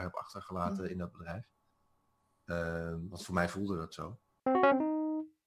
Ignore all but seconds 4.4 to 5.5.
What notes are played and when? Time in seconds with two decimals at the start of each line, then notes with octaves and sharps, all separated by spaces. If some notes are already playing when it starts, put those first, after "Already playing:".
4.46 C4
4.55 F#4
4.63 C#4
4.72 C4
4.80 D#4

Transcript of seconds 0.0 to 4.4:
heb achtergelaten mm. in dat bedrijf. Uh, want voor mij voelde dat zo.